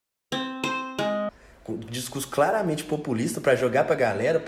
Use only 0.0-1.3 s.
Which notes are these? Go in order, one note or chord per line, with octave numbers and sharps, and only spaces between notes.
C4
C5
G#3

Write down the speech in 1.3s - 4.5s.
Com discurso claramente populista pra jogar pra galera.